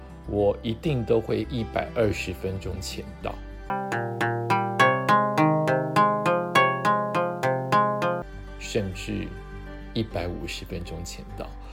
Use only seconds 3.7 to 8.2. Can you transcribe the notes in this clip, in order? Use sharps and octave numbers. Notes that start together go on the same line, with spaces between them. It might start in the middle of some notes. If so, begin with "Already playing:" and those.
Already playing: C3 G3
A#2
A#2
G3
C3 C#5
G#3
D#3
C3
G#3
F3
C3 C#5
G#3
F3
C3
G#3
F3